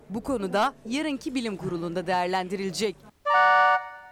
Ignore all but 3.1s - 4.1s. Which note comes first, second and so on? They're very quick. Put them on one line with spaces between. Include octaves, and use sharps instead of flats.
D5 A#5 F#5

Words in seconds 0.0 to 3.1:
Bu konuda yarınki bilim kurulunda değerlendirilecek.